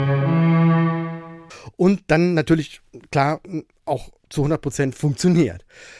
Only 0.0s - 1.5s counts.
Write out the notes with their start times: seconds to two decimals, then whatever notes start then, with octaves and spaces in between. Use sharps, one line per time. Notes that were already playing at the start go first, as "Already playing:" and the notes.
Already playing: C#3
0.24 E3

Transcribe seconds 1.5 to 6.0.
und dann natürlich, klar, auch zu 100 Prozent funktioniert.